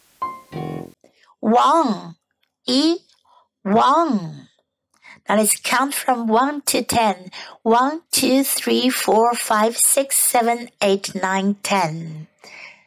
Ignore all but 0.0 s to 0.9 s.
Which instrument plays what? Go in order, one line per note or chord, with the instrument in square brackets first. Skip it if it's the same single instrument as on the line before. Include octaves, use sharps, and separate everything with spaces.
[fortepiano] C6
[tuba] F1 [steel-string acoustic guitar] D#3 F#4